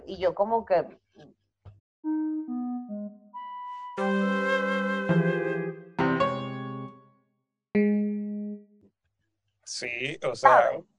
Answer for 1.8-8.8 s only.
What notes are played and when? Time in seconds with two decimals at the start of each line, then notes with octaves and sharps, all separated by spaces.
2.04 D#4
2.48 B3
2.89 G#3
3.33 B5
3.98 G3 C5
4.21 C#4 B4 E6
5.09 E3 F3 G4 G#4
5.99 E2 C3 C4 D5
6.20 C3 G#3 C#5
7.75 G#3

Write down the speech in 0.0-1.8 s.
Y yo como que...